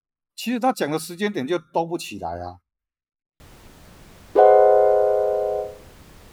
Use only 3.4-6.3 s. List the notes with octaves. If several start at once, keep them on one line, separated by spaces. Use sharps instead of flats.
F4 G#4 B4 C5 D#5 F#5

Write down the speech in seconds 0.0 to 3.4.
其实他讲的时间点就都不起来啊，